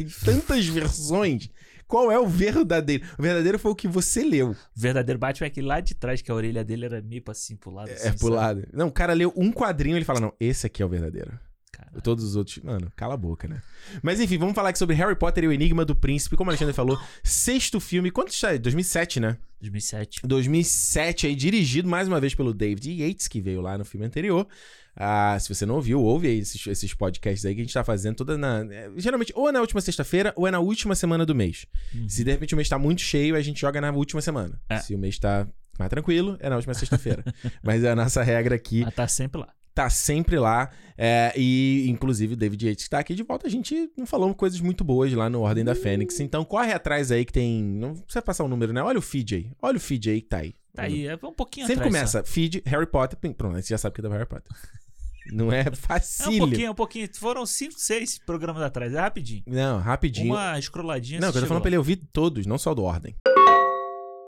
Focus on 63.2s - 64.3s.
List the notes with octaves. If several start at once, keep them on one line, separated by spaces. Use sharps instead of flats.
C5
G4
F5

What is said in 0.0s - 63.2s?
Tem tantas versões. Qual é o verdadeiro? O verdadeiro foi o que você leu. O verdadeiro Batman é aquele lá de trás, que a orelha dele era meio pra assim, pro lado. É, assim, é pro lado. Não, o cara leu um quadrinho e ele fala: não, esse aqui é o verdadeiro. Todos os outros. Mano, cala a boca, né? Mas enfim, vamos falar aqui sobre Harry Potter e o Enigma do Príncipe. Como o Alexandre falou, sexto filme. Quanto está? 2007, né? 2007. 2007 aí, dirigido mais uma vez pelo David Yates, que veio lá no filme anterior. Ah, se você não ouviu, ouve aí esses, esses podcasts aí que a gente tá fazendo toda na... é, geralmente, ou é na última sexta-feira, ou é na última semana do mês. Uhum. Se de repente o mês tá muito cheio, a gente joga na última semana. É. Se o mês tá mais tranquilo, é na última sexta-feira. Mas a nossa regra aqui Mas tá sempre lá. Tá sempre lá. é, e, inclusive, o David Yates que tá aqui de volta. A gente não falou coisas muito boas lá no Ordem da Fênix. Então, corre atrás aí que tem. Não precisa passar o número, né? Olha o feed aí. Olha o feed aí que tá aí. Tá aí, é um pouquinho Sempre atrás. só. começa. Feed, Harry Potter. Pronto, você já sabe que é da Harry Potter. Não é É um pouquinho, é um pouquinho. Foram 5, 6 programas atrás. É rapidinho. Não, rapidinho. Uma escroladinha. Não, eu tô falando pra ele ouvir todos, não só do Ordem.